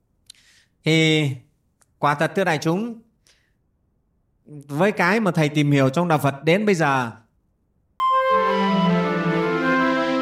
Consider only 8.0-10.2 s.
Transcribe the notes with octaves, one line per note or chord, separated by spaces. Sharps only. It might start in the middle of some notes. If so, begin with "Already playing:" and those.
Already playing: C6
C5
G3 A4
B5
F3 E5
A4
E3 D4
A4
C4 F4
C5
C4 E4
E4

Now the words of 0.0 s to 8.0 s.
Thì quả thật, thưa đại chúng, với cái mà thầy tìm hiểu trong đạo Phật đến bây giờ,